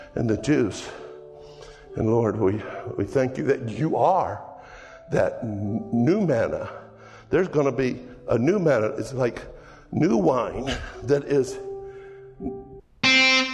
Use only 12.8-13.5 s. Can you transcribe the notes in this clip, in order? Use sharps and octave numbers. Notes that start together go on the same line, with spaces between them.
C4